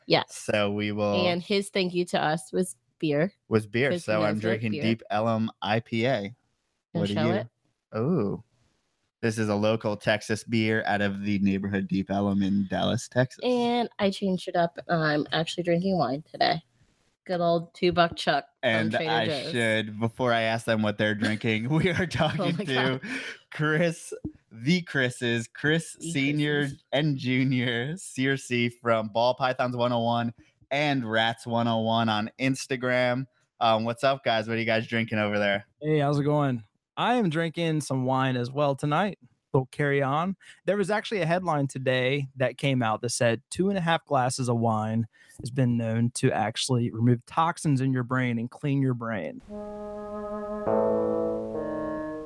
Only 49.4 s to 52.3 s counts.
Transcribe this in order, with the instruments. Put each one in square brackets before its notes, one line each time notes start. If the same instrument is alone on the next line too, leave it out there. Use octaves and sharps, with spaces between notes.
[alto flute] G#3
[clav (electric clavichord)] A2 [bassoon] E3
[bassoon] D#3 [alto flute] D5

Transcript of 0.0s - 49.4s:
yes. So we will And his thank you to us was beer. was beer So I'm drinking beer. Deep Ellum IPA. What are you? it. Oh, this is a local Texas beer out of the neighborhood Deep Ellum in Dallas, Texas. And I changed it up. I'm actually drinking wine today. Good old two buck chuck. And Trader I Joe's. should, before I ask them what they're drinking, we are talking Oh to God. Chris, the Chris's, Chris The Senior Chris's. and Junior, Searcy from Ball Pythons 101 and Rats 101 on Instagram. Um, what's up, guys? What are you guys drinking over there? Hey, how's it going? I am drinking some wine as well tonight. Little carry on. There was actually a headline today that came out that said two and a half glasses of wine has been known to actually remove toxins in your brain and clean your brain.